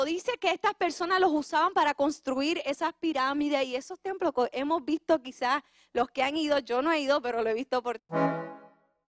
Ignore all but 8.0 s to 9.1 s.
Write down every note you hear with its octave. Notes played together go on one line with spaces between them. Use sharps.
E3 G#3 C#4